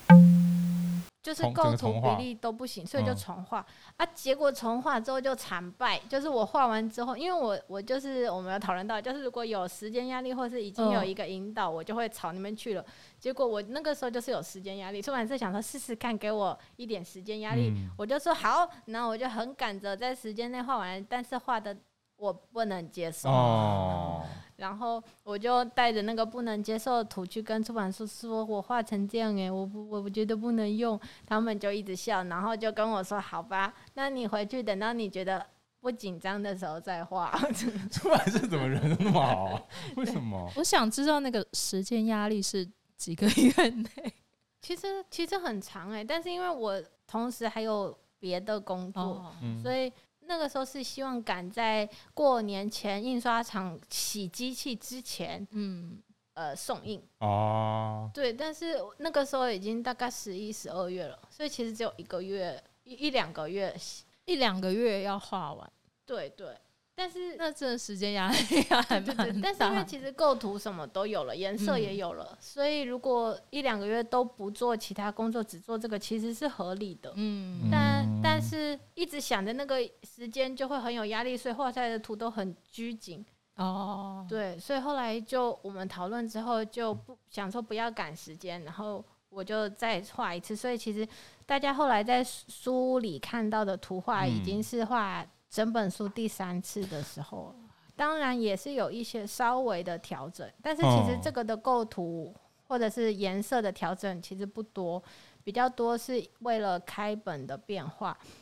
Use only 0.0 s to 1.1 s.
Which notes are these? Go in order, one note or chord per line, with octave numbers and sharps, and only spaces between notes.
F3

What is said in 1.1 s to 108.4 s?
就是构图比例都不行，所以就重画、嗯、啊。结果重画之后就惨败，就是我画完之后，因为我我就是我们有讨论到，就是如果有时间压力或是已经有一个引导，我就会朝那边去了。结果我那个时候就是有时间压力，出版社想说试试看，给我一点时间压力，嗯、我就说好，然后我就很赶着在时间内画完，但是画的。我不能接受，哦、然后我就带着那个不能接受的图去跟出版社说，我画成这样哎，我不，我不觉得不能用，他们就一直笑，然后就跟我说，好吧，那你回去等到你觉得不紧张的时候再画。出版社怎么人那么好啊？为什么？我想知道那个时间压力是几个月内？其实其实很长哎，但是因为我同时还有别的工作，哦、所以。那个时候是希望赶在过年前印刷厂洗机器之前，嗯，呃，送印哦。对，但是那个时候已经大概十一、十二月了，所以其实只有一个月一一两个月，一两个月要画完。对对。但是那这时间压力还蛮大。但是因为其实构图什么都有了，颜色也有了，嗯、所以如果一两个月都不做其他工作，只做这个，其实是合理的。嗯，但但是一直想着那个时间就会很有压力，所以画出来的图都很拘谨。哦，对，所以后来就我们讨论之后，就不想说不要赶时间，然后我就再画一次。所以其实大家后来在书里看到的图画已经是画。整本书第三次的时候，当然也是有一些稍微的调整，但是其实这个的构图或者是颜色的调整其实不多，比较多是为了开本的变化。